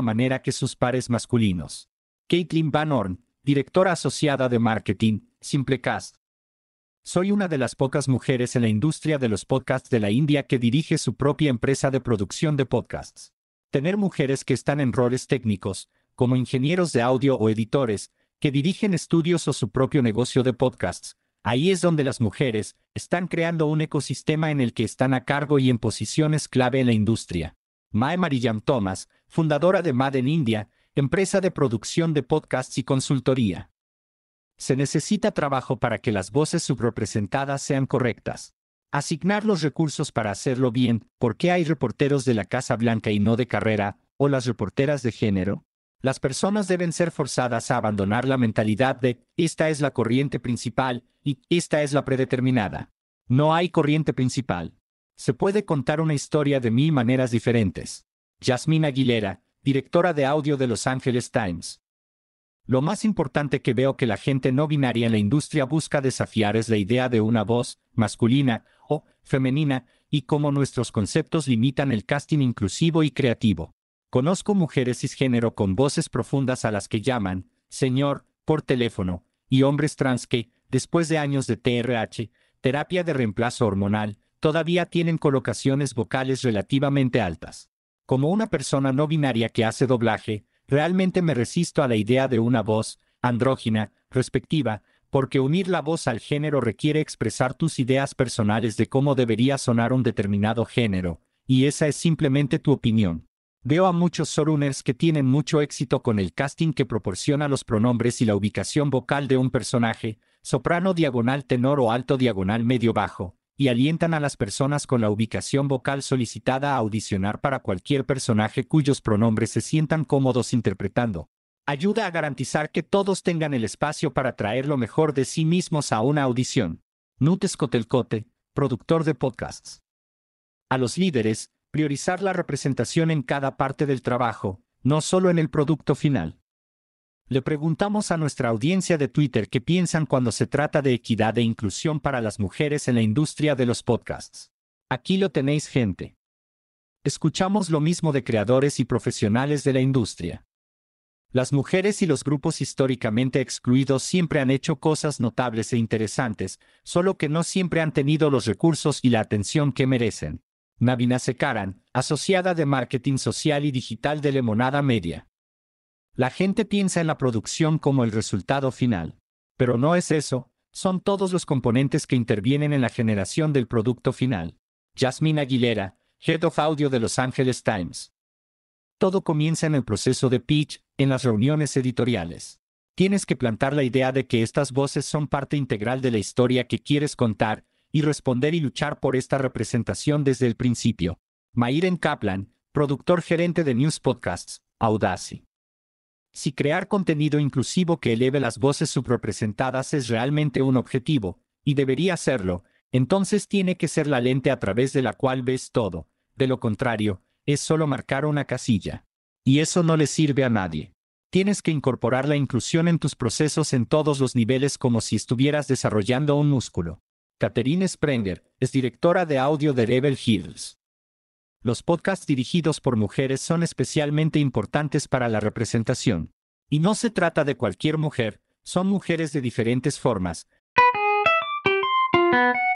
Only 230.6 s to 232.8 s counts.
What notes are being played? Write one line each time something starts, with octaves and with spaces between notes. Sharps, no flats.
B4
G#4
E5
D6
G4
C6
F4
B3
F#5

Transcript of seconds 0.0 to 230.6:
manera que sus pares masculinos. Caitlin Van Horn, directora asociada de marketing, Simplecast. Soy una de las pocas mujeres en la industria de los podcasts de la India que dirige su propia empresa de producción de podcasts. Tener mujeres que están en roles técnicos, como ingenieros de audio o editores, que dirigen estudios o su propio negocio de podcasts. Ahí es donde las mujeres están creando un ecosistema en el que están a cargo y en posiciones clave en la industria. Mae Mariyam Thomas, fundadora de Mad en India, empresa de producción de podcasts y consultoría. Se necesita trabajo para que las voces subrepresentadas sean correctas. Asignar los recursos para hacerlo bien, ¿por qué hay reporteros de la Casa Blanca y no de carrera, o las reporteras de género? Las personas deben ser forzadas a abandonar la mentalidad de esta es la corriente principal y esta es la predeterminada. No hay corriente principal. Se puede contar una historia de mil maneras diferentes. Jasmine Aguilera, directora de audio de Los Angeles Times. Lo más importante que veo que la gente no binaria en la industria busca desafiar es la idea de una voz, masculina o femenina, y cómo nuestros conceptos limitan el casting inclusivo y creativo. Conozco mujeres cisgénero con voces profundas a las que llaman, Señor, por teléfono, y hombres trans que, después de años de TRH, terapia de reemplazo hormonal, todavía tienen colocaciones vocales relativamente altas. Como una persona no binaria que hace doblaje, realmente me resisto a la idea de una voz, andrógina, respectiva, porque unir la voz al género requiere expresar tus ideas personales de cómo debería sonar un determinado género, y esa es simplemente tu opinión. Veo a muchos soruners que tienen mucho éxito con el casting que proporciona los pronombres y la ubicación vocal de un personaje, soprano diagonal tenor o alto diagonal medio bajo, y alientan a las personas con la ubicación vocal solicitada a audicionar para cualquier personaje cuyos pronombres se sientan cómodos interpretando. Ayuda a garantizar que todos tengan el espacio para traer lo mejor de sí mismos a una audición. Nutes Cotelcote, productor de podcasts. A los líderes, priorizar la representación en cada parte del trabajo, no solo en el producto final. Le preguntamos a nuestra audiencia de Twitter qué piensan cuando se trata de equidad e inclusión para las mujeres en la industria de los podcasts. Aquí lo tenéis gente. escuchamos lo mismo de creadores y profesionales de la industria. Las mujeres y los grupos históricamente excluidos siempre han hecho cosas notables e interesantes, solo que no siempre han tenido los recursos y la atención que merecen. Navina Sekaran, asociada de marketing social y digital de Lemonada Media. La gente piensa en la producción como el resultado final. Pero no es eso, son todos los componentes que intervienen en la generación del producto final. Jasmine Aguilera, Head of Audio de Los Angeles Times. Todo comienza en el proceso de pitch, en las reuniones editoriales. Tienes que plantar la idea de que estas voces son parte integral de la historia que quieres contar, y responder y luchar por esta representación desde el principio. Mairen Kaplan, productor gerente de News Podcasts, Audacy. Si crear contenido inclusivo que eleve las voces subrepresentadas es realmente un objetivo, y debería serlo, entonces tiene que ser la lente a través de la cual ves todo, de lo contrario, es solo marcar una casilla. Y eso no le sirve a nadie. Tienes que incorporar la inclusión en tus procesos en todos los niveles como si estuvieras desarrollando un músculo. Catherine Sprenger es directora de audio de Rebel Hills. Los podcasts dirigidos por mujeres son especialmente importantes para la representación. Y no se trata de cualquier mujer, son mujeres de diferentes formas,